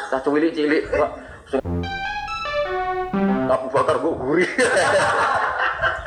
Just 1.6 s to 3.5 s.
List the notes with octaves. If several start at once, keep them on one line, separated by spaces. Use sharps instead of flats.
F2
G5
G#5
E6
D5
F#4
G3
C3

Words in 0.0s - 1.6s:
tak cilik cilik, sing